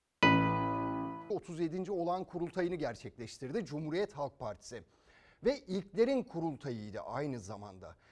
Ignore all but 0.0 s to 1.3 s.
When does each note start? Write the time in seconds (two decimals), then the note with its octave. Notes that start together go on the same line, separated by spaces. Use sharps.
0.23 A1 B4 B5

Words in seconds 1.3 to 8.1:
37. olağan kurultayını gerçekleştirdi. Cumhuriyet Halk Partisi ve ilklerin kurultayıydı aynı zamanda.